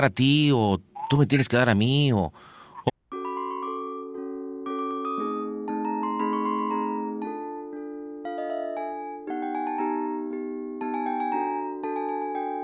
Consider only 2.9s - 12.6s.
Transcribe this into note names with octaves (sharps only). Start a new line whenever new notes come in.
C#4 F#4 A4 D6
B5
C6
C#6
C#4 F#4 A4 D6
C#4 F#4 A4
C#4 F#4 A4 D6
D6
D6
D#6
A3 C4 D#4 G#4
A3 C4 D#4 G#4 A5
A#5
C6
A3 C4 D#4 G#4 B5
C#6
C6
B5
A3 C4 D#4 G#4 A#5
D4 F4 A4 A5
D4 F4 A4
D4 F4 A4 F5
D#5
E5
D4 F4 A4 G#5
B3 D#4 G4 F#5
G5
G#5
A5
B3 D#4 G4 A#5
B3 D#4 G4
B3 D#4 G4 A5
G#5
G5
G#5
D4 F#4 A4 A#5
D4 F#4 A4 A5
G#5
G#5
G#5
D4 F#4 A4 G5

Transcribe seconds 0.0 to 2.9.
a ti o tú me tienes que dar a mí o, o,